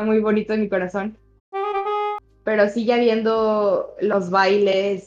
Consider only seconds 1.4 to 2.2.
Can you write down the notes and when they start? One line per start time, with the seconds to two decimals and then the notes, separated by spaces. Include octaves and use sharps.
1.55 G4
1.64 G#4
1.74 G4
1.86 G#4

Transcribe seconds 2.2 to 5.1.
Pero sí ya viendo los bailes,